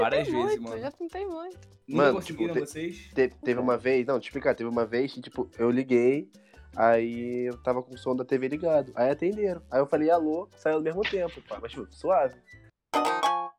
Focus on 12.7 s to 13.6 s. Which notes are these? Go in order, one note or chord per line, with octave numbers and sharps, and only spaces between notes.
B2 D4 D#5 F#5
D#3 F3 D#4
F3 G#5 C#6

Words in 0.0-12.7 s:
Várias vezes, muito, mano. já tentei muito. Mano, conseguiram tipo, te- vocês? Te- teve uma vez, não, te explicar, teve uma vez que, tipo, eu liguei, aí eu tava com o som da TV ligado. Aí atenderam. Aí eu falei, alô, saiu ao mesmo tempo, pá, mas tipo, suave.